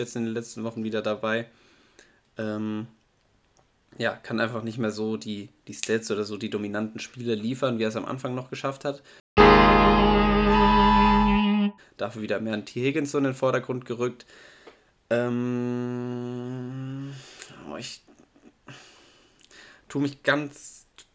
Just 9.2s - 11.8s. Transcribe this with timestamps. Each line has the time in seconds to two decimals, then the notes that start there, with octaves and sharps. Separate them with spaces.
9.38 F#1 D#2 G#3 F4 G#4
10.47 A5 B5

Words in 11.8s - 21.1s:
Dafür wieder mehr ein T. Higgins so in den Vordergrund gerückt. Ähm, oh, ich tue mich ganz